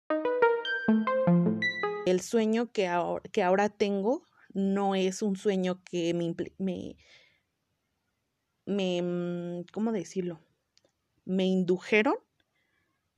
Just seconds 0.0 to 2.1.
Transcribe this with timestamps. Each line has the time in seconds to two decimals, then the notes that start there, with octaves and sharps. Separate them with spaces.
0.10 D#4
0.25 B4
0.42 A#4
0.65 G6
0.88 A3
1.07 C5
1.27 F3
1.46 A2
1.62 B6
1.83 G#4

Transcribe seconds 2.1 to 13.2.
el sueño que ahora, que ahora tengo no es un sueño que me, me, me, mm, ¿cómo decirlo? Me indujeron